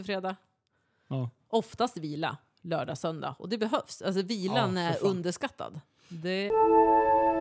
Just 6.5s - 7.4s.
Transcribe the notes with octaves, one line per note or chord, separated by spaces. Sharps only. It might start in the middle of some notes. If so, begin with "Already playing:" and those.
Already playing: A4 A5
E4
C#5
E4